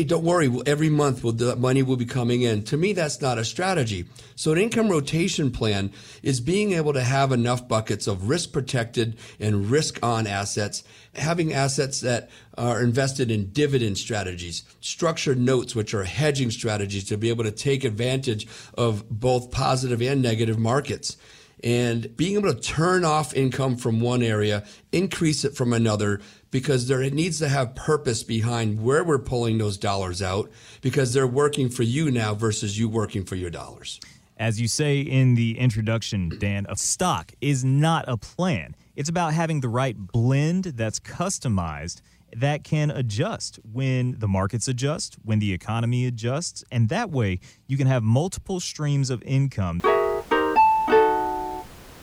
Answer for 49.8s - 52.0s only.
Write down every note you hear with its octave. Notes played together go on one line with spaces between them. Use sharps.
F#4 G#4 A#4 E5
D#4 G4 A#4 C5
A5
D#4 F#4 A4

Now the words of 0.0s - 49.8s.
don't worry, every month will, the money will be coming in. To me, that's not a strategy. So an income rotation plan is being able to have enough buckets of risk protected and risk on assets, having assets that are invested in dividend strategies, structured notes, which are hedging strategies to be able to take advantage of both positive and negative markets and being able to turn off income from one area, increase it from another, because there it needs to have purpose behind where we're pulling those dollars out, because they're working for you now versus you working for your dollars. As you say in the introduction, Dan, a stock is not a plan. It's about having the right blend that's customized that can adjust when the markets adjust, when the economy adjusts, and that way you can have multiple streams of income